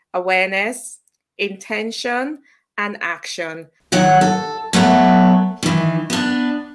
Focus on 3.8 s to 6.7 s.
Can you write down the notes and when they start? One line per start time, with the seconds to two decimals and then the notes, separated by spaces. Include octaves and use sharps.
3.92 D#3 F#3 C#5 F#5
4.21 A4
4.73 F#3 A3 B3 A4
5.63 D#3 E3
6.10 B3 D4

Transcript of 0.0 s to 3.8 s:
awareness intention and action.